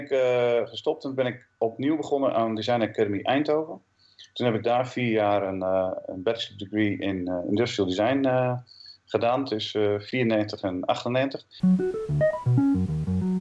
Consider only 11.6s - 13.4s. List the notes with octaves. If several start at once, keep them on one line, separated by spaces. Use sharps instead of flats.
F#3
F#4
A4
D2
D#5
B5
B2
C#4
F#2
D#2
F#2
F#3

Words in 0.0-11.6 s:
ik uh, gestopt en ben ik opnieuw begonnen aan Design Academy Eindhoven. Toen heb ik daar vier jaar een, uh, een bachelor degree in industrial design gedaan, tussen 94 en 98.